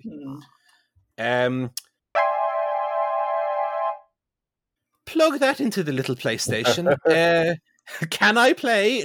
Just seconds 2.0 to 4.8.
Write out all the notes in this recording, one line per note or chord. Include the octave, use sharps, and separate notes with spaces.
D5 E5 G5 G#5 C6